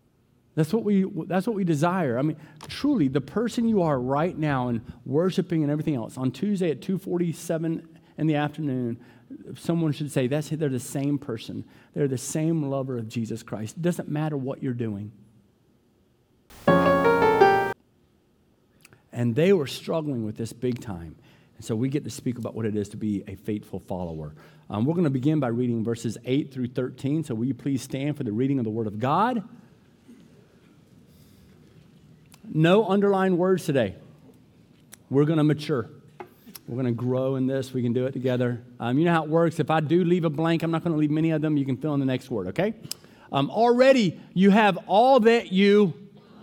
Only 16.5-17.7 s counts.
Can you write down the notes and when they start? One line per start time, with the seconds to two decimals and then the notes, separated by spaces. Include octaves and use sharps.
16.67 F2 C#3 F3 C#5
16.86 C#5
17.04 A#4
17.22 A4
17.41 G4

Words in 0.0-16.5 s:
That's what we that's what we desire. I mean, truly, the person you are right now and worshiping and everything else. On Tuesday at 247 in the afternoon, someone should say, That's they're the same person. They're the same lover of Jesus Christ. It doesn't matter what you're doing.